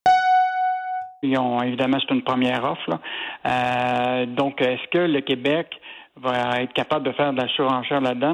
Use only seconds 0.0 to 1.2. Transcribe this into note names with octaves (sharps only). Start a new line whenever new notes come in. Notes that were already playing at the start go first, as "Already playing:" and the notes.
F#5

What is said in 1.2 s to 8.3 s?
Ils ont évidemment c'est une première offre. Là. donc est-ce que le Québec va être capable de faire de la surenchère là-dedans?